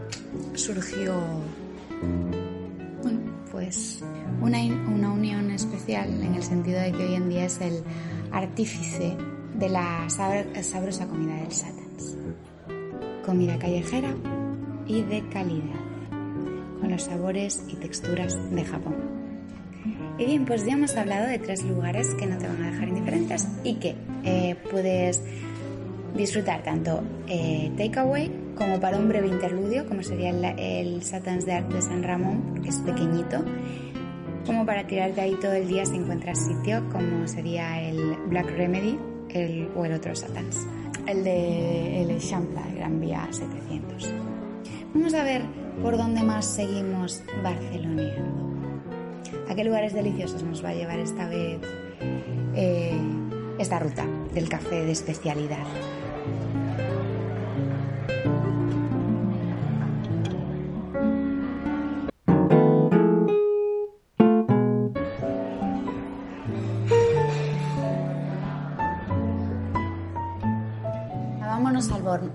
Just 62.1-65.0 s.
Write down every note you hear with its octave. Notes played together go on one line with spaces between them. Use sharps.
F2 D3 D#3 F#3
D3 D#3 F3 A3 B3 F4
F3 G#3 A3 E4
G#4
A3 F4
B2 G#3